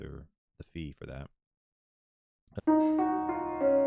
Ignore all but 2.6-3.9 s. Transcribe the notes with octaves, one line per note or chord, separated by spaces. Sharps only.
D#4
F#4
F4
C#4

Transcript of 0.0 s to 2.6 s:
their the fee for that. I